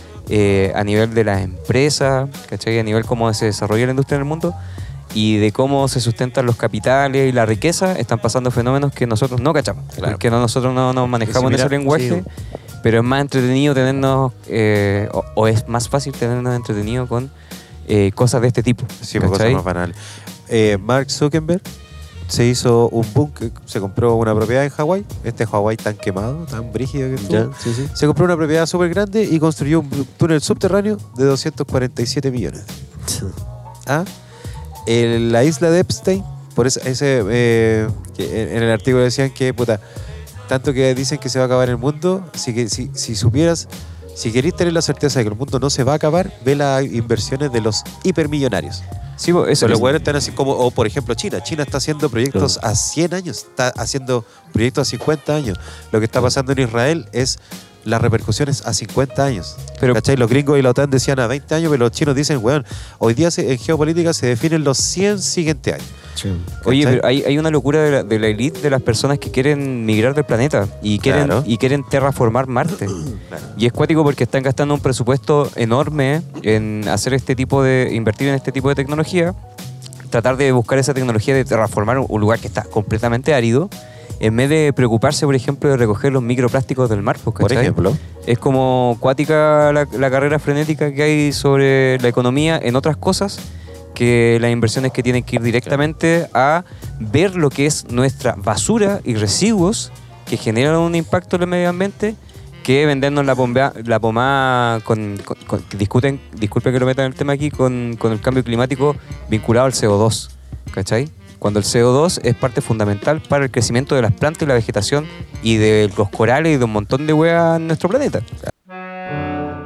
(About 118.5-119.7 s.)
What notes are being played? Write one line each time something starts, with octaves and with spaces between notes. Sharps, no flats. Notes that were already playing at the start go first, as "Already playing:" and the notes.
F#3
F2 D3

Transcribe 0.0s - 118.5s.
eh, a nivel de las empresas, ¿cachai? A nivel cómo se desarrolla la industria en el mundo y de cómo se sustentan los capitales y la riqueza, están pasando fenómenos que nosotros no cachamos. Claro. Porque no, nosotros no nos manejamos Sí, en ese mira, lenguaje, pero es más entretenido tenernos, eh, o, o es más fácil tenernos entretenido con eh, cosas de este tipo. Sí, por cosas más banales. Eh, Mark Zuckerberg se hizo un búnker, se compró una propiedad en Hawái. Este Hawái tan quemado, tan brígido que estuvo. Ya, sí, sí. Se compró una propiedad súper grande y construyó un túnel subterráneo de 247 millones. ¿Ah? En la isla de Epstein, por ese, ese, eh, que en en el artículo decían que, puta, tanto que dicen que se va a acabar el mundo, si, que, si, si supieras, si queréis tener la certeza de que el mundo no se va a acabar, ve las inversiones de los hipermillonarios. Sí, eso Pero los buenos están así como, o por ejemplo China. China está haciendo proyectos a 100 años, está haciendo proyectos a 50 años. Lo que está pasando en Israel es las repercusiones a 50 años. Pero- ¿Cachai? Los gringos y la OTAN decían a 20 años, pero los chinos dicen, weón, hoy día se- en geopolítica se definen los 100 siguientes años. Oye, pero hay, hay una locura de la, de la elite de las personas que quieren migrar del planeta y quieren, Claro. y quieren terraformar Marte. Y es cuático porque están gastando un presupuesto enorme en hacer este tipo de. invertir en este tipo de tecnología, tratar de buscar esa tecnología de terraformar un lugar que está completamente árido, en vez de preocuparse, por ejemplo, de recoger los microplásticos del mar. pues, Por ejemplo. Es como cuática la, la carrera frenética que hay sobre la economía en otras cosas que las inversiones que tienen que ir directamente a ver lo que es nuestra basura y residuos que generan un impacto en el medio ambiente que vendernos la, pomba- la pomada con, con- con- que discuten, disculpe que lo meta en el tema aquí, con, con el cambio climático vinculado al CO2, ¿cachai? Cuando el CO2 es parte fundamental para el crecimiento de las plantas y la vegetación y de los corales y de un montón de huevas en nuestro planeta.